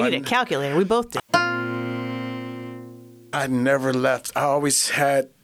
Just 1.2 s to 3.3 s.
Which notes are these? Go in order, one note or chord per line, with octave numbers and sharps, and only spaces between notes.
A#2 C4 F4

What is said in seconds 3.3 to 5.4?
I never left. I always had